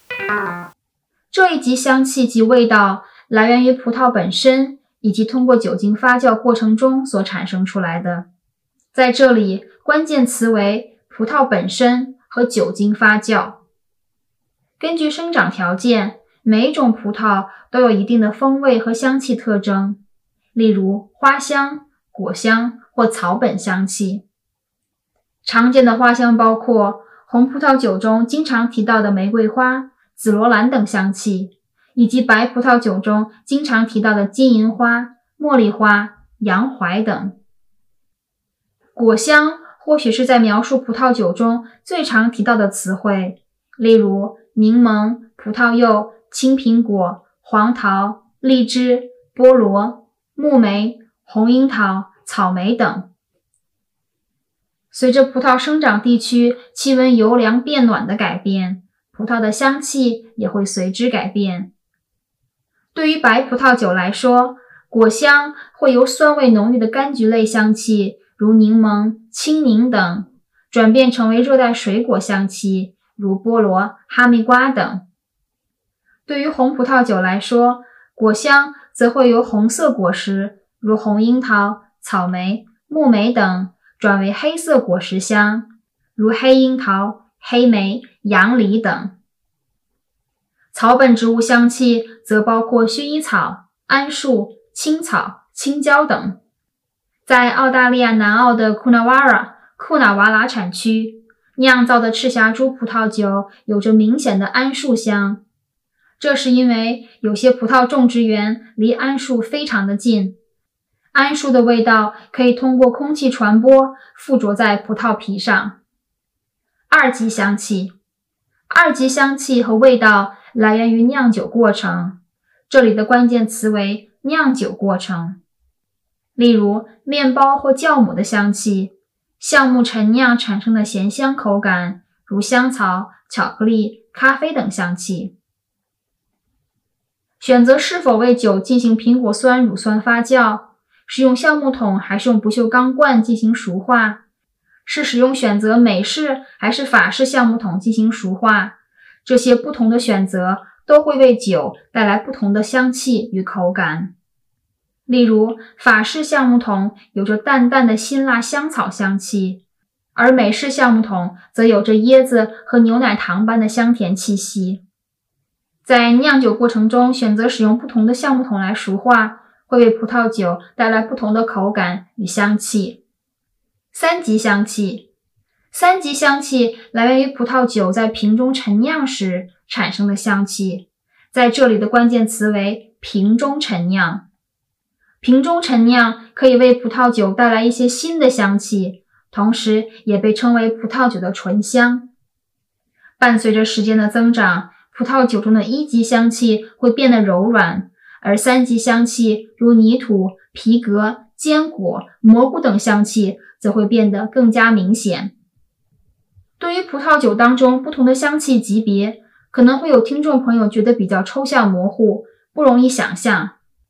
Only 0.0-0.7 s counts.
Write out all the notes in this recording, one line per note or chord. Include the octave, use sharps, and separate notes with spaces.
B4
G4
G#3
G3
F3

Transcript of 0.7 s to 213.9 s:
这一级香气及味道来源于葡萄本身以及通过酒精发酵过程中所产生出来的。在这里，关键词为葡萄本身和酒精发酵。根据生长条件。每种葡萄都有一定的风味和香气特征，例如花香、果香或草本香气。常见的花香包括红葡萄酒中经常提到的玫瑰花、紫罗兰等香气，以及白葡萄酒中经常提到的金银花、茉莉花、洋槐等。果香或许是在描述葡萄酒中最常提到的词汇，例如柠檬、葡萄柚。青苹果、黄桃、荔枝、菠萝、木莓、红樱桃、草莓等。随着葡萄生长地区气温由凉变暖的改变，葡萄的香气也会随之改变。对于白葡萄酒来说，果香会由酸味浓郁的柑橘类香气，如柠檬、青柠等，转变成为热带水果香气，如菠萝、哈密瓜等。对于红葡萄酒来说，果香则会由红色果实，如红樱桃、草莓、木莓等，转为黑色果实香，如黑樱桃、黑莓、杨梨等。草本植物香气则包括薰衣草、桉树、青草、青椒等。在澳大利亚南澳的库纳瓦拉库纳瓦拉产区酿造的赤霞珠葡萄酒，有着明显的桉树香。这是因为有些葡萄种植园离桉树非常的近，桉树的味道可以通过空气传播，附着在葡萄皮上。二级香气，二级香气和味道来源于酿酒过程，这里的关键词为酿酒过程。例如，面包或酵母的香气，橡木陈酿产生的咸香口感，如香草、巧克力、咖啡等香气。选择是否为酒进行苹果酸乳酸发酵，是用橡木桶还是用不锈钢罐进行熟化，是使用选择美式还是法式橡木桶进行熟化，这些不同的选择都会为酒带来不同的香气与口感。例如，法式橡木桶有着淡淡的辛辣香草香气，而美式橡木桶则有着椰子和牛奶糖般的香甜气息。在酿酒过程中，选择使用不同的橡木桶来熟化，会为葡萄酒带来不同的口感与香气。三级香气，三级香气来源于葡萄酒在瓶中陈酿时产生的香气，在这里的关键词为瓶中陈酿。瓶中陈酿可以为葡萄酒带来一些新的香气，同时也被称为葡萄酒的醇香。伴随着时间的增长。葡萄酒中的一级香气会变得柔软，而三级香气如泥土、皮革、坚果、蘑菇等香气则会变得更加明显。对于葡萄酒当中不同的香气级别，可能会有听众朋友觉得比较抽象模糊，不容易想象。